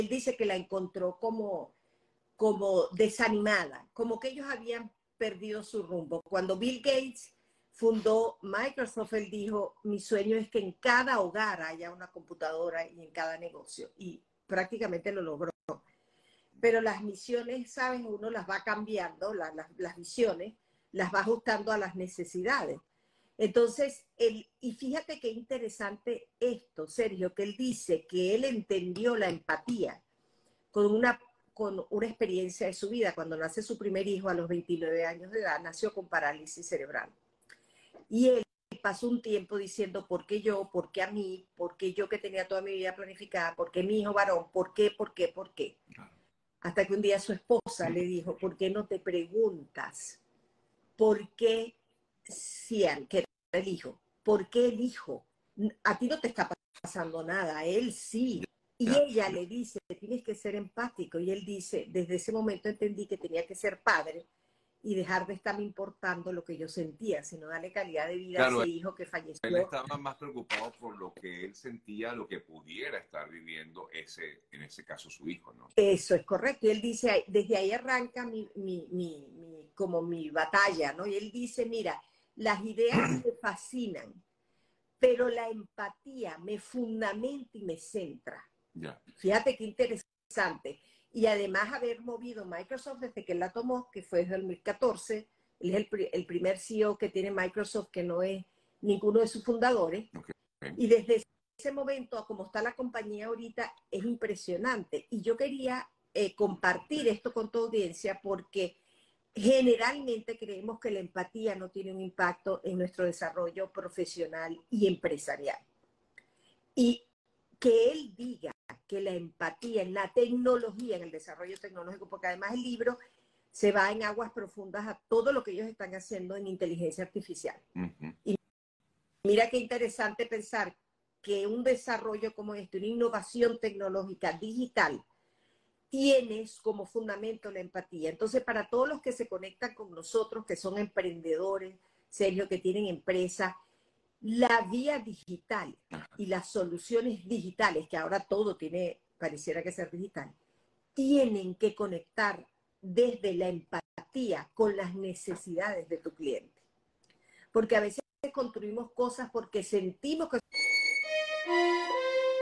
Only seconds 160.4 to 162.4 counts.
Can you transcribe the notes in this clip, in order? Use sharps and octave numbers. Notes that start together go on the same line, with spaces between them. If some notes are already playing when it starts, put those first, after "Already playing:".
C#7
D#5
F4 B5
C5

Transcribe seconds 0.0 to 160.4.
él dice que la encontró como, como desanimada, como que ellos habían perdido su rumbo. Cuando Bill Gates fundó Microsoft, él dijo, mi sueño es que en cada hogar haya una computadora y en cada negocio, y prácticamente lo logró. Pero las misiones, ¿sabes? Uno las va cambiando, las, las visiones, las va ajustando a las necesidades. Entonces, él, y fíjate qué interesante esto, Sergio, que él dice que él entendió la empatía con una, con una experiencia de su vida. Cuando nace su primer hijo a los 29 años de edad, nació con parálisis cerebral. Y él pasó un tiempo diciendo, ¿por qué yo? ¿Por qué a mí? ¿Por qué yo que tenía toda mi vida planificada? ¿Por qué mi hijo varón? ¿Por qué? ¿Por qué? ¿Por qué? Hasta que un día su esposa le dijo, ¿por qué no te preguntas? ¿Por qué que era el hijo? ¿Por qué el hijo? A ti no te está pasando nada, a él sí. Y ella le dice, tienes que ser empático. Y él dice, desde ese momento entendí que tenía que ser padre y dejar de estarme importando lo que yo sentía, sino darle calidad de vida a ese hijo que falleció. Él estaba más preocupado por lo que él sentía, lo que pudiera estar viviendo ese, en ese caso su hijo, ¿no? Eso es correcto. Y él dice, desde ahí arranca mi, mi, mi, como mi batalla, ¿no? Y él dice, mira, las ideas me fascinan, pero la empatía me fundamenta y me centra. Fíjate qué interesante. Y además haber movido Microsoft desde que la tomó, que fue desde el 2014. Él es el, primer CEO que tiene Microsoft, que no es ninguno de sus fundadores. Y desde ese momento a como está la compañía ahorita es impresionante. Y yo quería eh, compartir esto con tu audiencia porque generalmente creemos que la empatía no tiene un impacto en nuestro desarrollo profesional y empresarial. Y que él diga que la empatía en la tecnología, en el desarrollo tecnológico, porque además el libro se va en aguas profundas a todo lo que ellos están haciendo en inteligencia artificial. Y mira qué interesante pensar que un desarrollo como este, una innovación tecnológica digital, tienes como fundamento la empatía. Entonces, para todos los que se conectan con nosotros, que son emprendedores, serios, que tienen empresa, la vía digital y las soluciones digitales, que ahora todo tiene, pareciera que ser digital, tienen que conectar desde la empatía con las necesidades de tu cliente. Porque a veces construimos cosas porque sentimos que